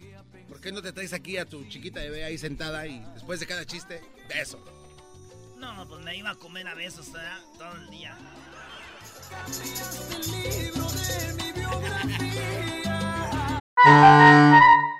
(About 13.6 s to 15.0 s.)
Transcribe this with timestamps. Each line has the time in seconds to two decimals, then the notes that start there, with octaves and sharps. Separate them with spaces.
13.78 B5
13.85 D3 A#5
14.02 G5
14.19 A#5
14.51 A#5
14.60 B5
14.67 A#5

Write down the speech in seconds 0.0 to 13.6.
¿Por qué no te traes aquí a tu chiquita bebé ahí sentada y después de cada chiste, beso? No, pues me iba a comer a besos ¿verdad? todo el día. el libro de mi biografía.